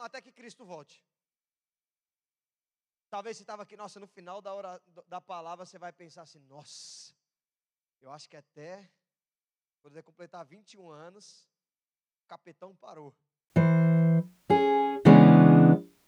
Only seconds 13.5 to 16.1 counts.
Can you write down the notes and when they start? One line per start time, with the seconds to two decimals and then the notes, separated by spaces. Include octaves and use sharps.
13.56 E3 C5
14.50 C#4 G#4
15.05 C#3 E3 G#3 B3 C#4 D4